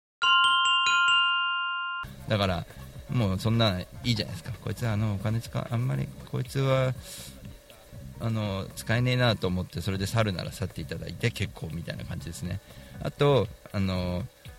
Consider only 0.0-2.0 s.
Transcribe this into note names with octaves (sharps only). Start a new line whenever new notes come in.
C6 F6 F7
G7
F7
C6 F6 D#7
F7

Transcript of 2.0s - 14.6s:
だからもうそんないいじゃないですか。こいつはあのお金使うあんまりこいつはあの使えねえなと思ってそれで去るなら去っていただいて結構みたいな感じですね。あとあの